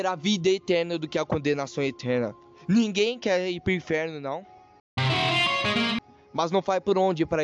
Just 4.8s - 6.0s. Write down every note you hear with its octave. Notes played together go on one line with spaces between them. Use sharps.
C3
E4 F#4
F4
C#5
G#3
A#3